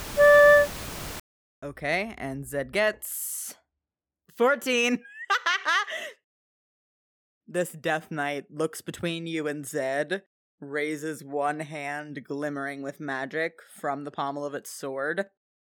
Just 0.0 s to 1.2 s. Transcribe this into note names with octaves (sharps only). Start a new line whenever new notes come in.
D5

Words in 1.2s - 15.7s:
Okay, and Zed gets 14. this Death Knight looks between you and Zed, raises one hand glimmering with magic from the pommel of its sword,